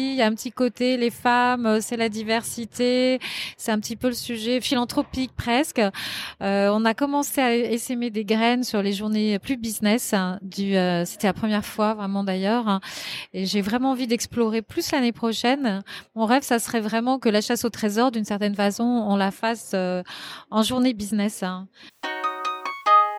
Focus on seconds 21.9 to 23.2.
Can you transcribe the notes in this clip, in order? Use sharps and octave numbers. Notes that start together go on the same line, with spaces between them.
D#4 F#4 C#5
D#6
D#6
C#6
G#4 D#5 D#6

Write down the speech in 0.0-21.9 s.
Il y a un petit côté, les femmes, euh, c'est la diversité, c'est un petit peu le sujet philanthropique presque. Euh, on a commencé à essaimer des graines sur les journées plus business. Hein, du, euh, c'était la première fois vraiment d'ailleurs, hein, et j'ai vraiment envie d'explorer plus l'année prochaine. Mon rêve, ça serait vraiment que la chasse au trésor, d'une certaine façon, on la fasse euh, en journée business hein.